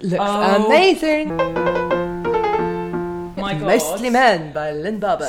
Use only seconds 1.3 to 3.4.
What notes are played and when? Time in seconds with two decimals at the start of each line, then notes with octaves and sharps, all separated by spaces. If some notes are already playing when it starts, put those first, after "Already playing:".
Already playing: E3
1.39 C5
1.56 F3 B4
1.66 C5
1.75 B4
1.91 F3 C5
2.25 F3 A#4
2.34 A4
2.44 G#4
2.53 A4
2.59 F3
2.93 F3